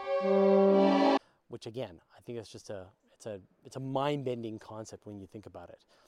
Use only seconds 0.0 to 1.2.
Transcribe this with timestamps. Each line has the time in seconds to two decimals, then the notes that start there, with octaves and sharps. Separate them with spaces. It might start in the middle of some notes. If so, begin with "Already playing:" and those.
Already playing: G4 C#5 G5
0.22 G3
0.70 A3 C#4 E4 G4 D5